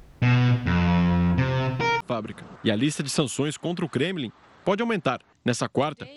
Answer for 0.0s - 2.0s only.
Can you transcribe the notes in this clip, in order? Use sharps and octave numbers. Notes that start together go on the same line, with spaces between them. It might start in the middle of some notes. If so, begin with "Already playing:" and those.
B2
F2
C3
A#4